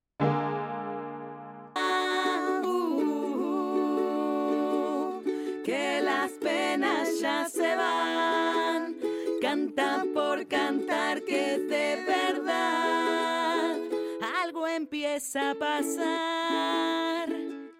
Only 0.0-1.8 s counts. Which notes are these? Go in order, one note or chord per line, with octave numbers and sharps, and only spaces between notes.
D3 G#3 A#3